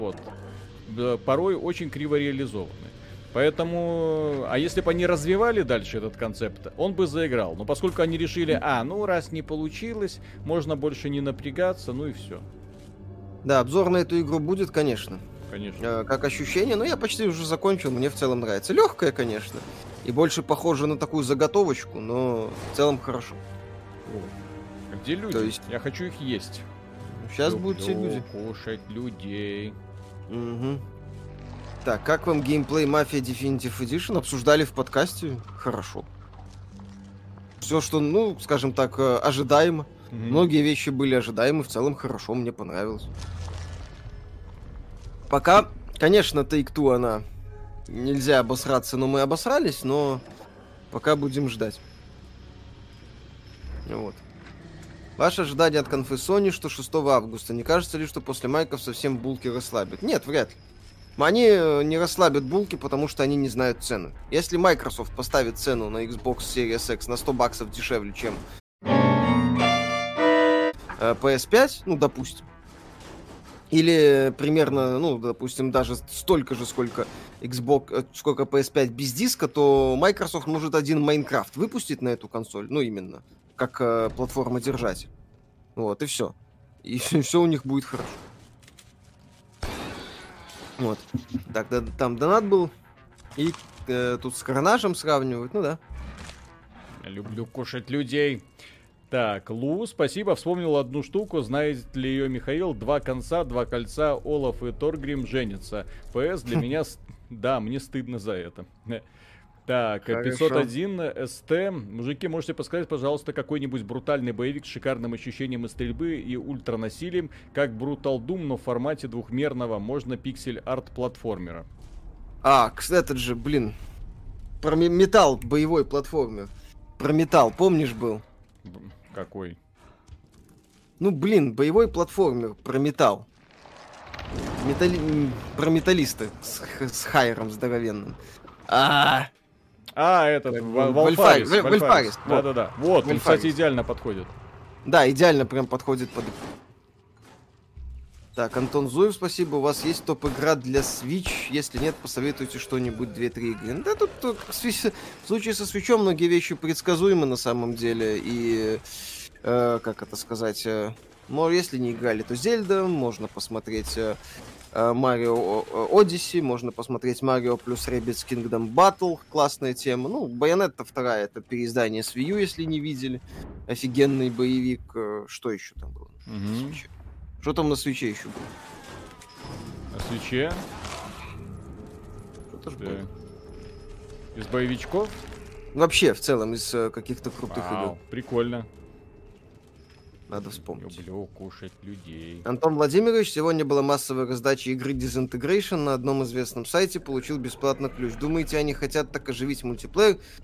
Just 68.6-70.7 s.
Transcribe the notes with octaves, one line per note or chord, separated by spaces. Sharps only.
G#2 C3 A#3 C#4 D4
F2 B2 A#5
D5 F5 D6
D#4 B4 D5 E5